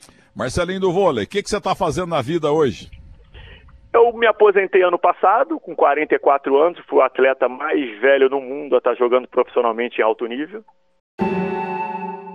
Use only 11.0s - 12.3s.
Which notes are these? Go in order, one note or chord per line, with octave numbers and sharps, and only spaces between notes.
F#3 G#3 G4 A5